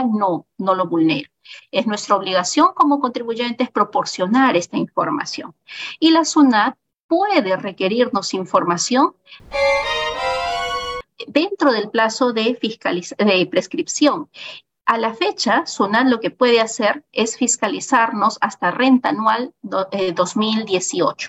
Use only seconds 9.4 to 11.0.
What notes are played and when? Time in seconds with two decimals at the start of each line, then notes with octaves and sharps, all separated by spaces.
9.52 C#5 D5 G#5 A5 D6 C7
9.84 A#4 D#5 A#5 C6 D#6 A#6
10.15 C5 F5 G5 B5 E6
10.50 B4 C#6 F#6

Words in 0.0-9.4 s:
No, no lo vulnera. Es nuestra obligación como contribuyentes proporcionar esta información. Y la SUNAT puede requerirnos información